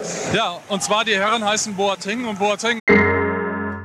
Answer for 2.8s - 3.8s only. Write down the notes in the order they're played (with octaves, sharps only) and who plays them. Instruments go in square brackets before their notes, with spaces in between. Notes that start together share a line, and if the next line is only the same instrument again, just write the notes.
[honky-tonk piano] F#2 G#3 A#6 C7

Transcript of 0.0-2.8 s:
Ja, und zwar die Herren heißen Boateng und Boateng.